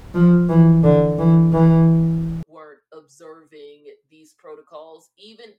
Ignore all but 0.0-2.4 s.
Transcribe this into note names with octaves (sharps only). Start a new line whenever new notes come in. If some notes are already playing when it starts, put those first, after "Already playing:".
F3
E3
D3
E3
E3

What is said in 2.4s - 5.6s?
weren't observing these protocols, even